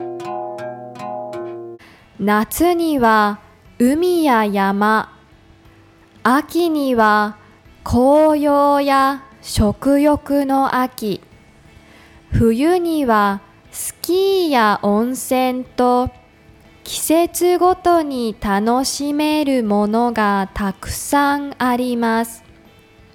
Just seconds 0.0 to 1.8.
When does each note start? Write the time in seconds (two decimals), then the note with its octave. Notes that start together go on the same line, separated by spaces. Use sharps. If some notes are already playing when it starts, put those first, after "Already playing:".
Already playing: B2 F4
0.20 G#3 B3
0.58 B2
0.95 G#3 B3
1.33 A#2 F4